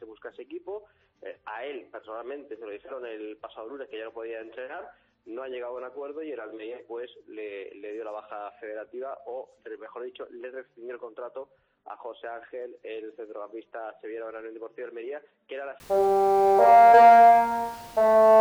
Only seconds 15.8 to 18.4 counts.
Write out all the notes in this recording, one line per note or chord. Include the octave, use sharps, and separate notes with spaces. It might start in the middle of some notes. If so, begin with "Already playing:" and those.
G3
A#3
A#3
A3